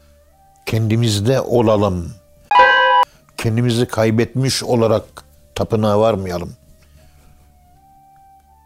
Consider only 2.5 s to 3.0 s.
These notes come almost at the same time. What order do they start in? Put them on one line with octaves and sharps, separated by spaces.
G#5 B5 C5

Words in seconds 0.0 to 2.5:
kendimizde olalım,